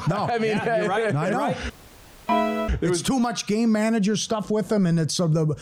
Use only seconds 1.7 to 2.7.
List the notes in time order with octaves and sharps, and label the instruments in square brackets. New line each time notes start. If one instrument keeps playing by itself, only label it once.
[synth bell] A3 D#4 D7 [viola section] G#4 B4 E5 [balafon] F5 [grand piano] B5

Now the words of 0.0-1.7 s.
No, I mean, yeah, you're right. I know. Right.